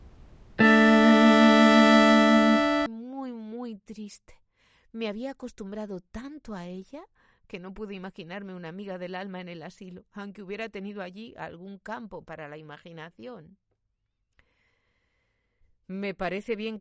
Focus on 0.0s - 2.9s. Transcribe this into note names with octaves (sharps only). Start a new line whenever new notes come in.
A3 D4 E5